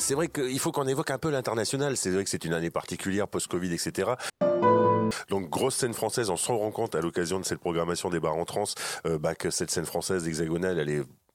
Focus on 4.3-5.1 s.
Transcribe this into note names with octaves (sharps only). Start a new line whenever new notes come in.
F3 D5
A2 B4
A2